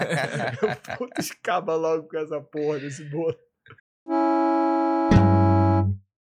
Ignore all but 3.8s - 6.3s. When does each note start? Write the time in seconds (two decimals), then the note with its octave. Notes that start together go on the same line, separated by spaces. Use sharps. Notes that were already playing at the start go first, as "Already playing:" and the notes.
4.09 C#4 E4
5.11 G2 F#3 G#3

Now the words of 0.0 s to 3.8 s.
Eu, puta, escapa logo com essa porra desse bolo.